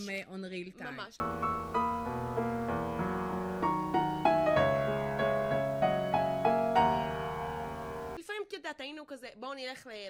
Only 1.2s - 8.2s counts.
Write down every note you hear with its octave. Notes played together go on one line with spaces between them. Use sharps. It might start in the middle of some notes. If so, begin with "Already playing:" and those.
Already playing: E2 A#3 C#6 E6 F#6
E2 C#6 E6
A#3 B5 D#6
B2
A#3
E2
F#3
F#3
D#3 A#5 C#6
D#3 F#5 A#5
D#3 E5 G#5
D#5
C#2 C#5 E5
G#3
G#3 C#5 E5
C#3 C#5 E5
F#3 D#5 F#5
C#3 E5 G#5
A#3 E5 G#5
D#2 F#5 A#5